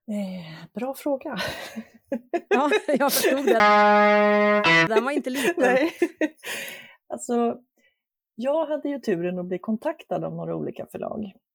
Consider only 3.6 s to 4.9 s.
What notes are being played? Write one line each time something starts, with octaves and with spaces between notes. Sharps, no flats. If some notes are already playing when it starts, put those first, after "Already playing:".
Already playing: G#3
E3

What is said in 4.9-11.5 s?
Den var inte liten. Nej. Alltså, jag hade ju turen att bli kontaktad av några olika förlag.